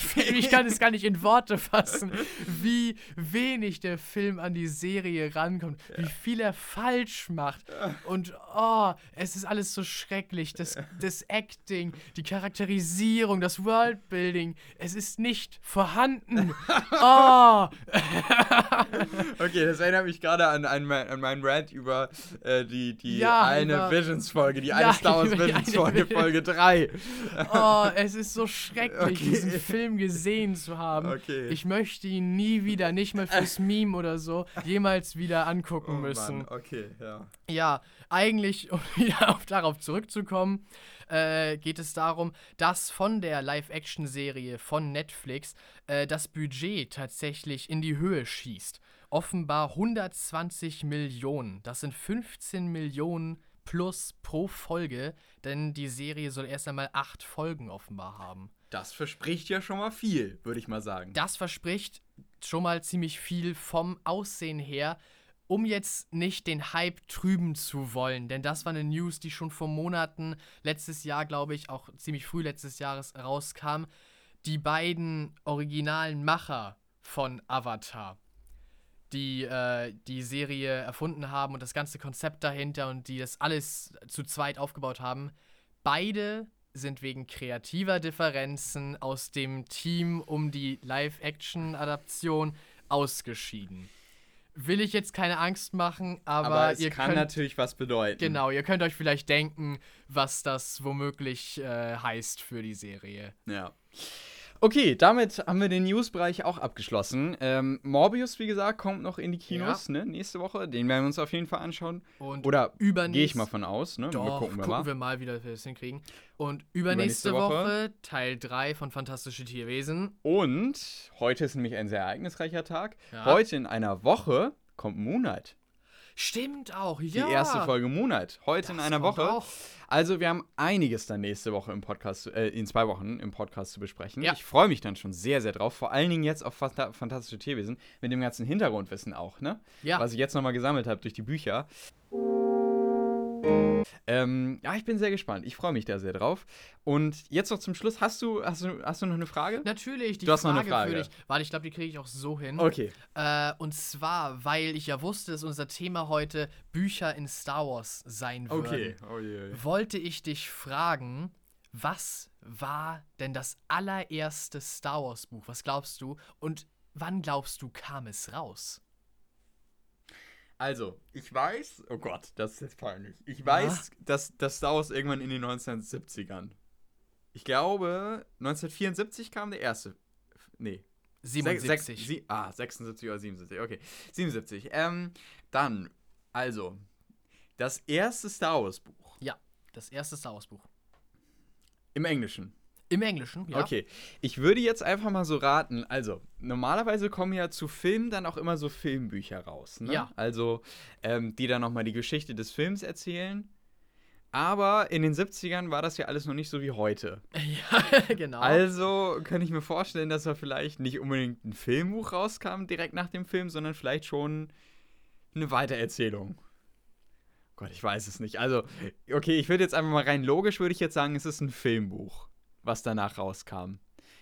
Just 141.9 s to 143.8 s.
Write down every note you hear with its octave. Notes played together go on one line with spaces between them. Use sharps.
A#3 C4 G4
D#2 D#3 F3 G#3 D#4 A#4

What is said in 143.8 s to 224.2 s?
Ähm, ja, ich bin sehr gespannt. Ich freue mich da sehr drauf. Und jetzt noch zum Schluss, hast du, hast du, hast du noch eine Frage? Natürlich, die Du hast noch Frage, eine Frage. für dich. Warte, ich glaube, die kriege ich auch so hin. Okay. Äh, und zwar, weil ich ja wusste, dass unser Thema heute Bücher in Star Wars sein würden. Okay. Oh je. Wollte ich dich fragen, was war denn das allererste Star Wars Buch? Was glaubst du? Und wann glaubst du, kam es raus? Also, ich weiß, oh Gott, das ist jetzt peinlich. Ich weiß, dass das Star Wars irgendwann in den 1970ern. Ich glaube, 1974 kam der erste. Nee. 77. Sech- sech- sie, ah, 76 oder 77, okay. 77. Ähm, dann, also, das erste Star Wars Buch. ja, das erste Star Wars Buch. Im Englischen. Im Englischen, ja. Okay. Ich würde jetzt einfach mal so raten. Also, normalerweise kommen ja zu Filmen dann auch immer so Filmbücher raus. Ne? Ja. Also, ähm, die dann nochmal die Geschichte des Films erzählen. Aber in den 70ern war das ja alles noch nicht so wie heute. ja, genau. Also kann ich mir vorstellen, dass da vielleicht nicht unbedingt ein Filmbuch rauskam direkt nach dem Film, sondern vielleicht schon eine Weitererzählung. Gott, ich weiß es nicht. Also, okay, ich würde jetzt einfach mal rein logisch, würde ich jetzt sagen, es ist ein Filmbuch, was danach rauskam.